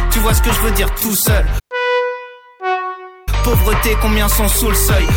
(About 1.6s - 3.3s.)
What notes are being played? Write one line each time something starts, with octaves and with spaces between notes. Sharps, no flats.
B4
F#4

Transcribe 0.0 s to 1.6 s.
Tu vois ce que je veux dire tout seul.